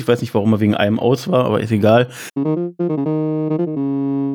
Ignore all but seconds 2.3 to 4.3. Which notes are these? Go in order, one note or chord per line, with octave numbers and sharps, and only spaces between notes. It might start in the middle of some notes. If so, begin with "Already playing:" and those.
C#3
D#3
F3
F3
D#3
C#3
D#3
D#3
F3
D#3
C#3